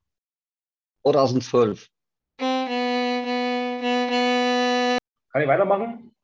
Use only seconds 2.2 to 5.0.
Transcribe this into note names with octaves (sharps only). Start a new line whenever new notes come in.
C4
B3
B3
B3
B3